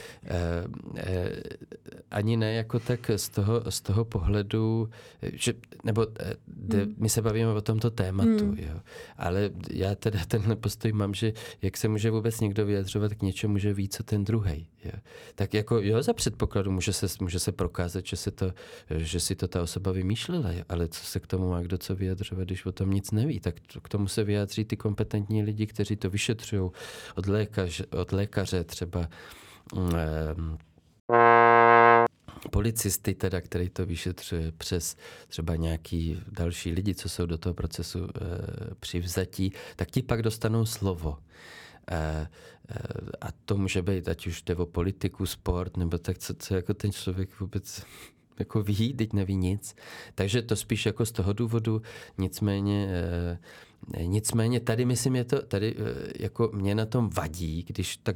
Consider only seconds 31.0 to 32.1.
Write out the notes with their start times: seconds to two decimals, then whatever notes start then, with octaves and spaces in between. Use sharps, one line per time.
31.11 A#2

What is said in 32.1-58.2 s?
policisty, teda, který to vyšetřuje přes třeba nějaký další lidi, co jsou do toho procesu e, přivzatí, tak ti pak dostanou slovo. E, e, a to může být, ať už jde o politiku, sport, nebo tak, co, co jako ten člověk vůbec jako ví, teď neví nic. Takže to spíš jako z toho důvodu, nicméně, e, nicméně tady myslím, je to, tady e, jako mě na tom vadí, když, tak